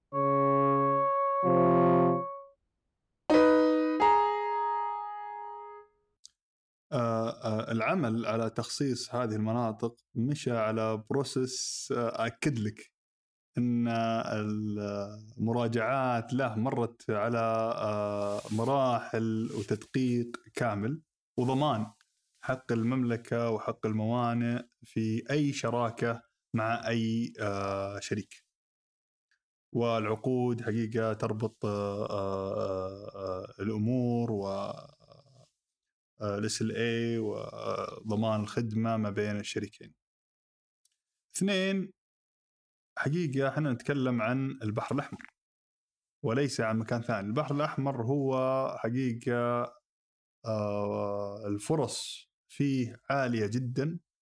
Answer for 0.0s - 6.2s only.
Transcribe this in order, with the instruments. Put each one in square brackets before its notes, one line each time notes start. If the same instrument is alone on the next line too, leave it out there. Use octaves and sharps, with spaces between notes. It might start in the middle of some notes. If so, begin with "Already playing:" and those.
[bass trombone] C#3 [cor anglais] C#5
[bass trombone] C3 [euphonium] F3
[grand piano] D#4 B4
G#4 A#5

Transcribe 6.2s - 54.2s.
آه، آه، العمل على تخصيص هذه المناطق مشى على بروسس آه، أكد لك إن المراجعات له مرت على آه، مراحل وتدقيق كامل وضمان حق المملكة وحق الموانئ في أي شراكة مع أي آه، شريك. والعقود حقيقة تربط آه، آه، الأمور و الاس ال اي وضمان الخدمة ما بين الشريكين. اثنين حقيقة إحنا نتكلم عن البحر الأحمر وليس عن مكان ثاني، البحر الأحمر هو حقيقة الفرص فيه عالية جدا